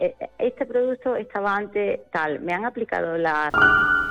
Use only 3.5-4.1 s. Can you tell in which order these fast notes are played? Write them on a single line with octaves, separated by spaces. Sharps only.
F6 D6 F#6